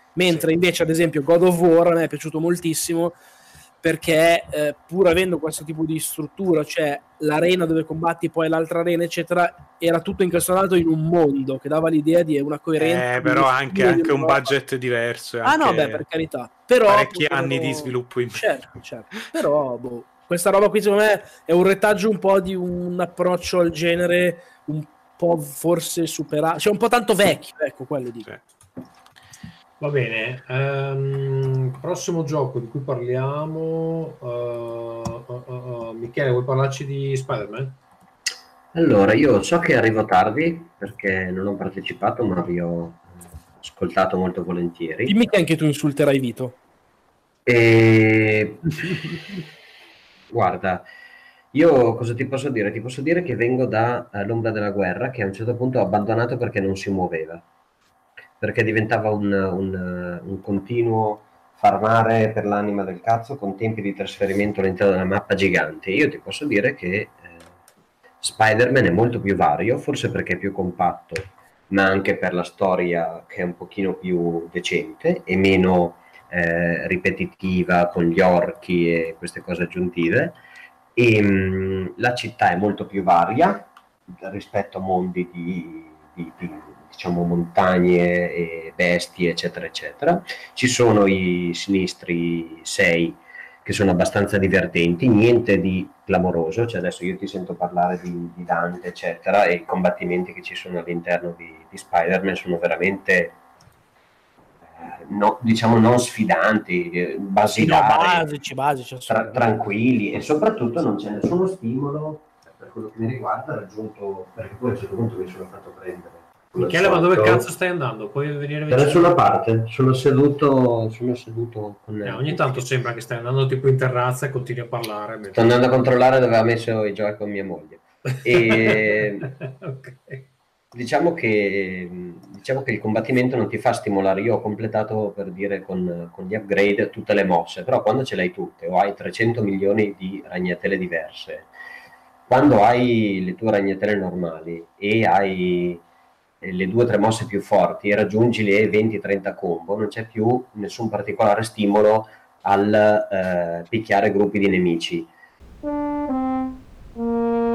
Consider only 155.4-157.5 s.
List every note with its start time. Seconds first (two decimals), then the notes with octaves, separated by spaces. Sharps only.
155.64 D4
156.09 C4
156.98 A#3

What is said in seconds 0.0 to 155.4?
Mentre invece, ad esempio, God of War a me è piaciuto moltissimo perché eh, pur avendo questo tipo di struttura, cioè l'arena dove combatti poi l'altra arena, eccetera, era tutto incastonato in un mondo che dava l'idea di una coerenza. Eh, però anche, anche un budget diverso. Ah no, beh, per carità. Però parecchi potevano- anni di sviluppo in Certo, certo. Però boh, questa roba qui secondo me è un retaggio un po' di un approccio al genere un po' forse superato, cioè un po' tanto vecchio, ecco, quello dico. Va bene, ehm, prossimo gioco di cui parliamo. eh, eh, eh, Michele, vuoi parlarci di Spider-Man? Allora, io so che arrivo tardi perché non ho partecipato, ma vi ho ascoltato molto volentieri. Dimmi che anche tu insulterai Vito. E... Guarda, io cosa ti posso dire? Ti posso dire che vengo da eh, l'ombra della guerra che a un certo punto ho abbandonato perché non si muoveva, perché diventava un, un, un continuo farmare per l'anima del cazzo con tempi di trasferimento all'interno della mappa gigante. Io ti posso dire che eh, Spider-Man è molto più vario, forse perché è più compatto, ma anche per la storia che è un pochino più decente e meno eh, ripetitiva con gli orchi e queste cose aggiuntive. E, mh, la città è molto più varia rispetto a mondi di, di- di, diciamo montagne e bestie, eccetera, eccetera. Ci sono i sinistri 6 che sono abbastanza divertenti, niente di clamoroso, cioè adesso io ti sento parlare di, di Dante, eccetera, e i combattimenti che ci sono all'interno di, di Spider-Man sono veramente, eh, no- diciamo, non sfidanti, eh, Sì, no, basilari, basici, tra- tranquilli e soprattutto non c'è nessuno stimolo per quello che mi riguarda raggiunto, perché poi a un certo punto mi sono fatto prendere. Michele, ma dove cazzo stai andando? Puoi venire Da vicino? nessuna parte, sono seduto, sono seduto con... Eh, ogni tanto sembra che stai andando tipo in terrazza e continui a parlare. mentre- Sto andando a controllare dove ha messo i giochi con mia moglie. E Ok. diciamo, che, diciamo che il combattimento non ti fa stimolare. Io ho completato per dire con, con gli upgrade tutte le mosse, però quando ce le hai tutte o hai 300 milioni di ragnatele diverse, quando hai le tue ragnatele normali e hai le due o tre mosse più forti raggiungi le 20-30 combo, non c'è più nessun particolare stimolo al eh, picchiare gruppi di nemici.